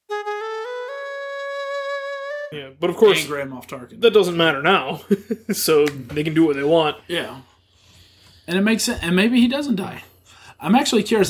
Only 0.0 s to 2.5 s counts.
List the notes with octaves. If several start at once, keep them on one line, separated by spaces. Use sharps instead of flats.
G#4
G#4
A4
B4
C#5
D5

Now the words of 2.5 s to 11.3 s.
yeah, but of course and Grand Moff Tarkin. that doesn't matter now. so they can do what they want. Yeah. And it makes sense. And maybe he doesn't die. I'm actually curious.